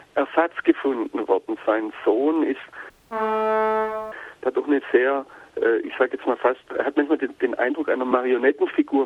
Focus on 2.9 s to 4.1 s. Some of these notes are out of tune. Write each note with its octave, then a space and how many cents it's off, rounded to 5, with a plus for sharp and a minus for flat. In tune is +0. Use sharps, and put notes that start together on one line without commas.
A3 -15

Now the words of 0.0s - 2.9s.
Ersatz gefunden worden. Sein Sohn ist